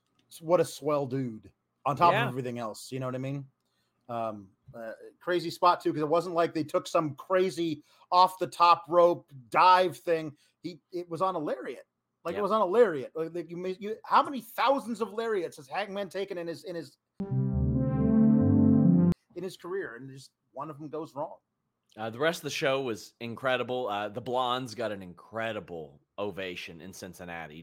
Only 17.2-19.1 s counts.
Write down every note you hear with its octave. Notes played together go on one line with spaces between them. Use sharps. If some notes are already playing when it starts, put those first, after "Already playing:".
Already playing: G3
C3
D2
C4
A3
D3
G2
G2
F3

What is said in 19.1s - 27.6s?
in his career, and just one of them goes wrong. Uh, the rest of the show was incredible. Uh, the Blondes got an incredible ovation in Cincinnati.